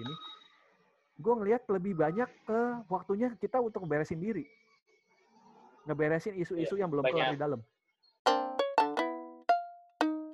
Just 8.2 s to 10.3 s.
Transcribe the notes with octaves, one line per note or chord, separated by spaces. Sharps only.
A#3 C4 D4
C#5
D3 A5
B3 E4
F5
D#4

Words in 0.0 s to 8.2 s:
ini gue ngelihat lebih banyak ke waktunya kita untuk beresin diri. Ngeberesin isu-isu ya, yang belum keluar di dalam.